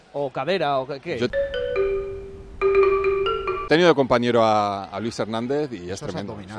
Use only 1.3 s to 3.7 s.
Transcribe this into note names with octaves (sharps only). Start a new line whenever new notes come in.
C#5
B4
G4
G4
G4
F#4
G4
A4
F#4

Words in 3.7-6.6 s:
tenido de compañero a, a Luis Hernández y es Eso es tremendo, abdominal.